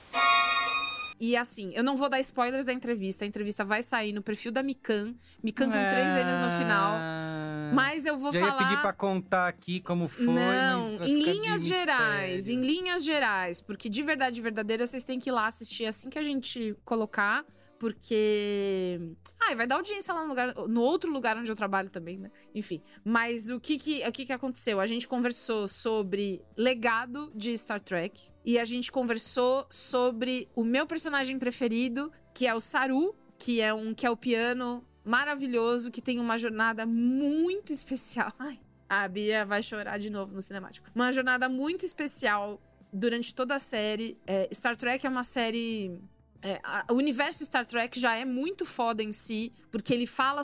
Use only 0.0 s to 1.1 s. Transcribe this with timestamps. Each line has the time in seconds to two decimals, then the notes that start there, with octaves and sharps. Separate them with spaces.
0.13 F5 C#6 D#6 A#6
0.66 D#6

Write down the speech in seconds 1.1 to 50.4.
E assim, eu não vou dar spoilers da entrevista. A entrevista vai sair no perfil da Mikan. Mikan com três N's no final. Mas eu vou Já falar. ia pedir pra contar aqui como foi, Não, em linhas gerais, em linhas gerais, porque de verdade verdadeira vocês têm que ir lá assistir assim que a gente colocar, porque ai, vai dar audiência lá no lugar, no outro lugar onde eu trabalho também, né? Enfim, mas o que que o que que aconteceu? A gente conversou sobre legado de Star Trek e a gente conversou sobre o meu personagem preferido, que é o Saru, que é um que é o piano maravilhoso, que tem uma jornada muito especial. Ai, a Bia vai chorar de novo no cinemático. Uma jornada muito especial durante toda a série. É, Star Trek é uma série. É, a- o universo Star Trek já é muito foda em si, porque ele fala